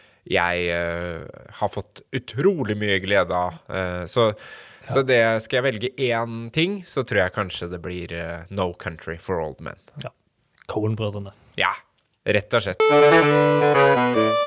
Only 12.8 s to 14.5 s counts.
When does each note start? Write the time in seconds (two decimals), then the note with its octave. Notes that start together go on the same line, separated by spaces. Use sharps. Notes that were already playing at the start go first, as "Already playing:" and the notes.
Already playing: A4
12.90 D3
13.01 D3
13.11 E3
13.21 D3
13.32 B4
13.61 D3
13.73 C#3 B4
13.95 B2
14.15 A2 D5